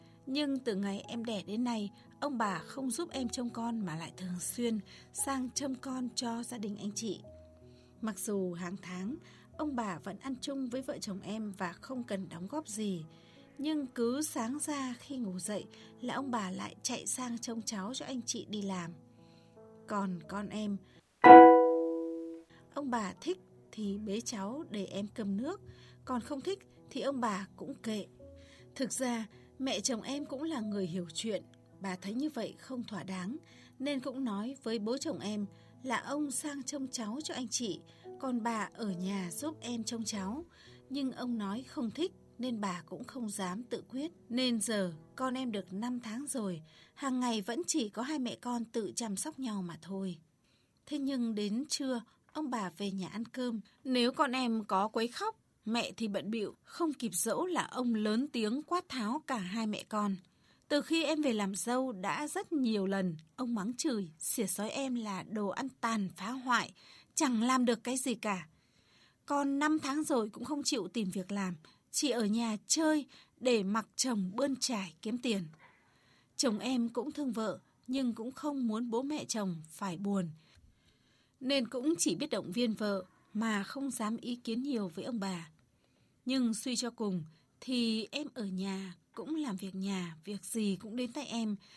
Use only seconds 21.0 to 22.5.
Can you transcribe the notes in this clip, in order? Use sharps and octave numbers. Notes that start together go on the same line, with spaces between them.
E4 B4 F#5 G#5 B5